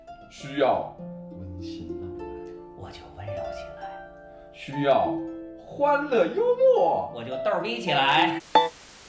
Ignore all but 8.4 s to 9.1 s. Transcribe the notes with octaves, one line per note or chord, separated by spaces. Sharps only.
E3 A5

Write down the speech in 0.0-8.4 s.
需要温馨浪漫；我就温柔起来，需要欢乐幽默；我就逗逼起来。